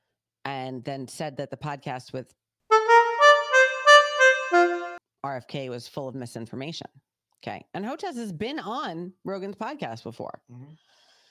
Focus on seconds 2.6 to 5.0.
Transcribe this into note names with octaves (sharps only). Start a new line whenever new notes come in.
A4
A#4
D5
C5
D5
C5
F4